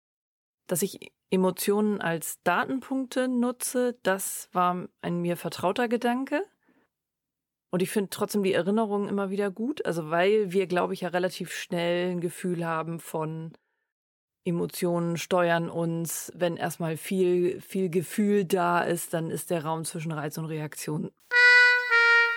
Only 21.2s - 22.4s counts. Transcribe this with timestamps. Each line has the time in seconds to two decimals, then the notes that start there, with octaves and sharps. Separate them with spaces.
21.33 B4
21.91 A#4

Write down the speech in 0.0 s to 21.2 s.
Dass ich Emotionen als Datenpunkte nutze, das war ein mir vertrauter Gedanke. Und ich finde trotzdem die Erinnerung immer wieder gut, also weil wir, glaube ich, ja relativ schnell ein Gefühl haben von, Emotionen steuern uns. Wenn erstmal viel, viel Gefühl da ist, dann ist der Raum zwischen Reiz und Reaktion